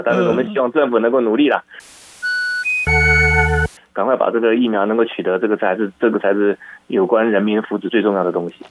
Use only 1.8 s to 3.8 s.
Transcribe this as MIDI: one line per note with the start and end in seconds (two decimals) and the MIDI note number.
2.23 2.65 90
2.65 2.87 99
2.87 3.66 39
2.87 3.66 69
2.87 3.66 78
2.87 3.46 97